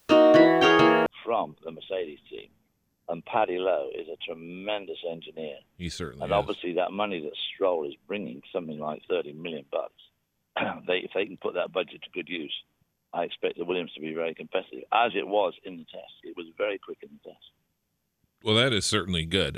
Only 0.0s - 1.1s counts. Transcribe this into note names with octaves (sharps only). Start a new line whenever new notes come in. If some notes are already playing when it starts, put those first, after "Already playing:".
A#3 D#4 F#4
E3 F#4 B5
G#4 A#4 C#5 G5
E3 A#3